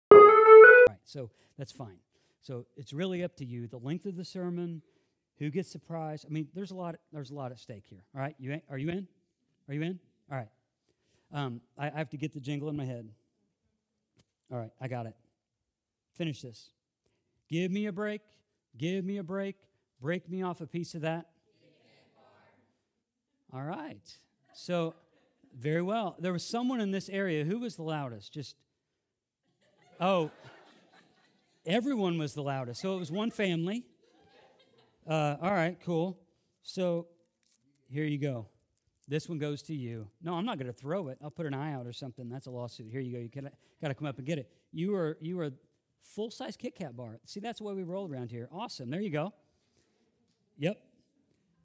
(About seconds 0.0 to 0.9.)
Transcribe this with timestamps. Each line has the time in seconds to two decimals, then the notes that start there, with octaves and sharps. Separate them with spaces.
0.11 G#4
0.29 A4
0.46 A4
0.64 B4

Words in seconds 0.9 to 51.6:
right. So that's fine. So it's really up to you. The length of the sermon, who gets the prize. I mean, there's a lot. There's a lot at stake here. All right. You are you in? Are you in? All right. Um, I, I have to get the jingle in my head. All right, I got it. Finish this. Give me a break. Give me a break. Break me off a piece of that. All right. So, very well. There was someone in this area who was the loudest. Just, oh, everyone was the loudest. So it was one family. Uh, all right, cool. So here you go. This one goes to you. No, I'm not going to throw it. I'll put an eye out or something. That's a lawsuit. Here you go. You got to come up and get it. You are you are full size Kit Kat bar. See, that's the way we roll around here. Awesome. There you go. Yep.